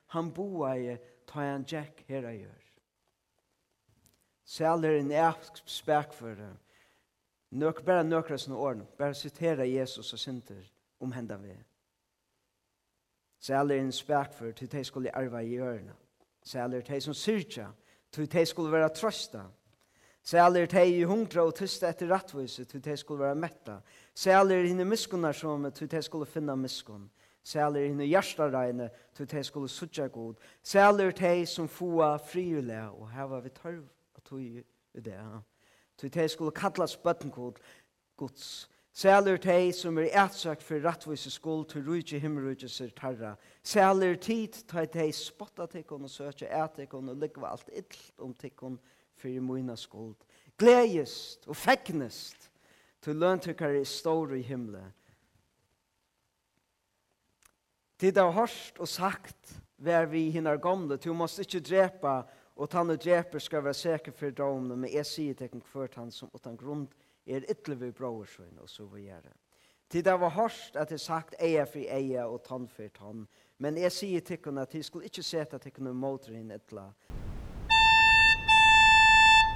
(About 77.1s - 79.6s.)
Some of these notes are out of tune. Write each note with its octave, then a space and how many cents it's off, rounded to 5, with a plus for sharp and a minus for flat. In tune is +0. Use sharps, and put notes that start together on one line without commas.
A5 +20
A5 +5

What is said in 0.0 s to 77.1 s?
han boa i, ta han jack her a gjør. Sæleren er det. Nøk, bare nøkere sånne årene, bare sitere Jesus og synder om henda vi. Sæleren spekfører til de skulle arve i hjørnet. Sæler teg som syrtja, tog teg skulle være trøsta. Sæler teg i hungra og tysta etter rattvise, tog teg skulle være metta. Sæler hinne miskunnar som, tog teg skulle finna miskun. Sæler hinne hjertareine, tog teg skulle sutja god. Sæler teg som fua friule, og heva vi tørv at tog i det. Tog teg skulle kallas bøttenkod, Guds Sæler tei som er ætsagt for rattvise skuld til rujtje himmerujtje sir tarra. Sæler tid tei tei spotta tikkun og søtje ætikkun og likva alt illt om tikkun fyrir moina skuld. Gleist og fegnest til løntykkar i stor i himle. Tid av hørst og sagt vær vi hinnar gamle, du måst ikkje drepa og tannu dreper skal være sikker for domene, men jeg sier tekken kvart han som utan grund er er ytler vi brorsvinn, og så vil gjøre. Til det var hørst at jeg sagt eier for eier og tann for tann, men jeg sier tikkene at jeg skulle ikke sette henne mot henne ytla,